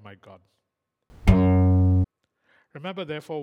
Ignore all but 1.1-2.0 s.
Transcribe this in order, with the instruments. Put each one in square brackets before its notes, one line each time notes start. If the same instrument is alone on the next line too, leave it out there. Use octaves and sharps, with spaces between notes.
[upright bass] F#2